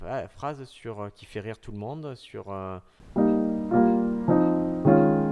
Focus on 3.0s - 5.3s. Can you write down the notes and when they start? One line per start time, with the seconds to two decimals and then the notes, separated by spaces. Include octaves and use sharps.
3.16 G3 A#3 D#4
3.71 G3 A#3 F4
4.28 F3 C4 D#4
4.85 D#3 G#3 C#4 F4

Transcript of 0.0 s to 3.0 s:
phrase sur, euh, qui fait rire tout le monde sur, euh,